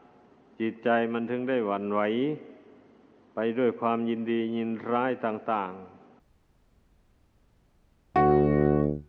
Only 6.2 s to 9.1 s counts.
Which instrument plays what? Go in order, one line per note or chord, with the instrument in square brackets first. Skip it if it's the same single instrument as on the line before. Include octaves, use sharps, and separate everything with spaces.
[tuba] D2 [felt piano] F#4